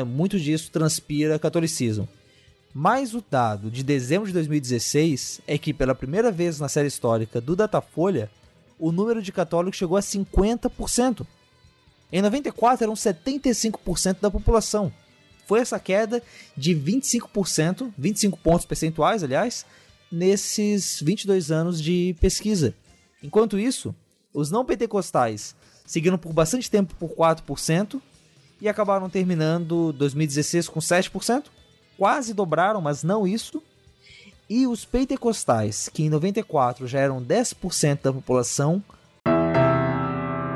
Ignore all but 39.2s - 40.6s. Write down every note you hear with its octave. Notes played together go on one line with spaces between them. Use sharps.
E2 E5
C3 E5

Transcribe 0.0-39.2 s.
Muito disso transpira catolicismo. Mas o dado de dezembro de 2016 é que, pela primeira vez na série histórica do Datafolha, o número de católicos chegou a 50%. Em 94 eram 75% da população. Foi essa queda de 25%, 25 pontos percentuais, aliás, nesses 22 anos de pesquisa. Enquanto isso, os não pentecostais seguiram por bastante tempo por 4% e acabaram terminando 2016 com 7%, quase dobraram, mas não isso. E os pentecostais, que em 94 já eram 10% da população,